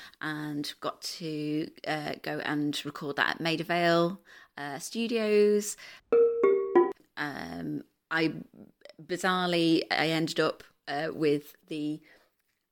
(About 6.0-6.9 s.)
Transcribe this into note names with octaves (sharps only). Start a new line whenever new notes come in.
A#4
G4
F4